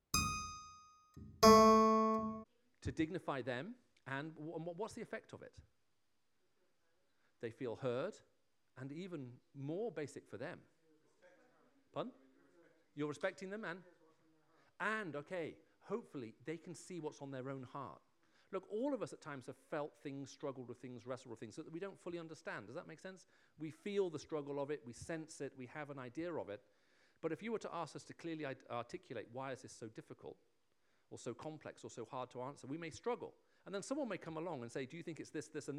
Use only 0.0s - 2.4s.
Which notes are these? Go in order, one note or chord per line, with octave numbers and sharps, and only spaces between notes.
D#6
A3